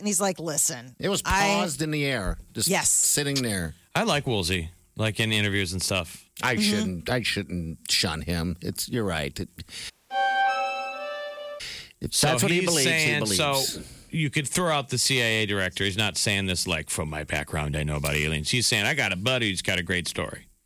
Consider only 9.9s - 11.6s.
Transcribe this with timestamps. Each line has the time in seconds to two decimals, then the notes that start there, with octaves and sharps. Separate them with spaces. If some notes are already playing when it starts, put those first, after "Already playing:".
10.11 C#5 G5
10.50 E6
10.95 D5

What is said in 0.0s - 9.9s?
And he's like, listen. It was I- paused in the air, just Yes. sitting there. I like Woolsey, like in interviews and stuff. I Mm-hmm. shouldn't. I shouldn't shun him. It's you're right. It,